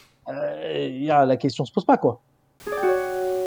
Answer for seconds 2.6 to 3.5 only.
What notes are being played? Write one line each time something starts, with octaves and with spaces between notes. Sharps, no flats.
G#4
D5
G5
F#4
C#5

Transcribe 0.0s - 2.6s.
euh, il y a- la question se pose pas, quoi.